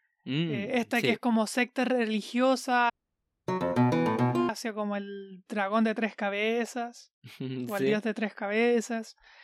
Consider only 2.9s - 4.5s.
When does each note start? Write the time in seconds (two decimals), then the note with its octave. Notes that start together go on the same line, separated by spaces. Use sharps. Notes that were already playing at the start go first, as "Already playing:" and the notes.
3.48 F#3
3.61 F2
3.76 B2
3.92 E3
4.06 A2
4.19 B2
4.35 F4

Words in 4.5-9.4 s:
hacia como el dragón de tres cabezas, o el dios de tres cabezas,